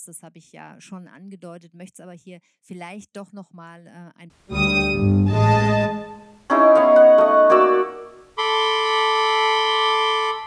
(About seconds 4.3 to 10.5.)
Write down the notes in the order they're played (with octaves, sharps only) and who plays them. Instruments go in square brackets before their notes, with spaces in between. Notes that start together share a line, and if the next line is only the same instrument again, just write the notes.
[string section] D2 G3 D#6
G1
A1 G#3 D#5 A5
[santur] C#4 D#4 E4 G#4
B3 C#5 D#5 F5
F#5
A3 D#5
A#3 F#4 D5 E6
[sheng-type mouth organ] A4 B5 C6 D6